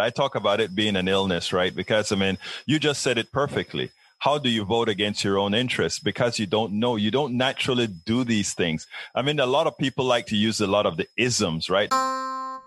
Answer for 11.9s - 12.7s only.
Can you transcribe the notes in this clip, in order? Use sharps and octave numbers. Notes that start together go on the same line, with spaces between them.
C4